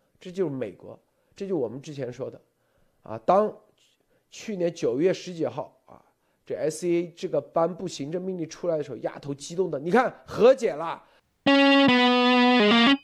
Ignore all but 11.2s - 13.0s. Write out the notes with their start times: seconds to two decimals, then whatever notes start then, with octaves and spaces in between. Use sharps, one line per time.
11.47 C#4
11.88 B3
12.60 G#3
12.71 A#3
12.86 C#4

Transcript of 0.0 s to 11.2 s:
这就是美国，这就我们之前说的，啊，当去年九月十几号啊，这 S A 这个颁布行政命令出来的时候，丫头激动的，你看和解了